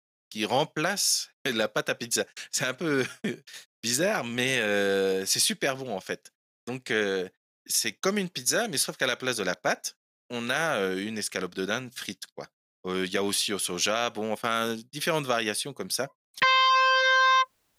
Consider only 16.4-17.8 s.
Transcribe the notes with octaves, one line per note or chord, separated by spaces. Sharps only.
C5